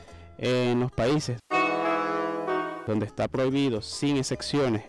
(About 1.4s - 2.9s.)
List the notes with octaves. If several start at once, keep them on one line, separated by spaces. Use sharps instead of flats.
G#2 E3 D#4 F#4
E4 G#4
D#4 F#4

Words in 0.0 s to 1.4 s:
En los países